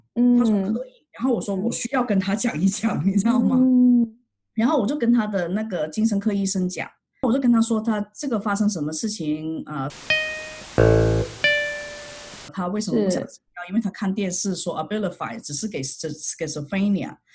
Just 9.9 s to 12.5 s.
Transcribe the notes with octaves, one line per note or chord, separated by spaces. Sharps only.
D#5
A1
D5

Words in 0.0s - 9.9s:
嗯，他说可以。然后我说我需要跟他讲一讲，你知道吗？嗯。然后我就跟他的那个精神科医生讲。我就跟他说，他这个发生什么事情啊、呃？